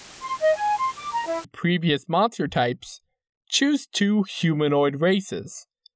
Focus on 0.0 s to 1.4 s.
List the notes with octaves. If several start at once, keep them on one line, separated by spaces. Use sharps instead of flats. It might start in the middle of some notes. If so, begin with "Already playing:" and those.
C6
D#5
G#5
C6
D6
A#5
E4